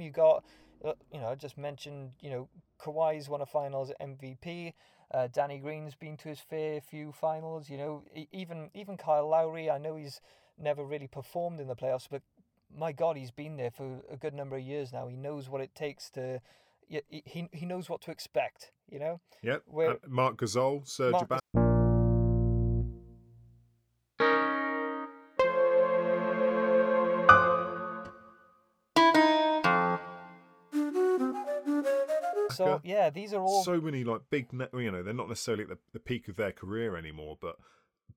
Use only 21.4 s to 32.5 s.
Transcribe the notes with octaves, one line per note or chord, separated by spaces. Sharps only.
A#1 A#2
C#4 D#4 A#4
F3 A3 C5 C#5
D6 D#6 F#6
E4
D#4
F2
D4
F#4
C4
G#5
D5
D4
C#5
D#5
F5
G#4